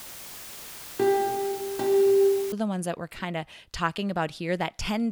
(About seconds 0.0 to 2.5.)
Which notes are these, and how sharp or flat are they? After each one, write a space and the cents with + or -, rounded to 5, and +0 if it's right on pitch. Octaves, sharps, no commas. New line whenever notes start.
G4 +15
G4 +5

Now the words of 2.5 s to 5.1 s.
are the ones that we're kind of talking about here that tend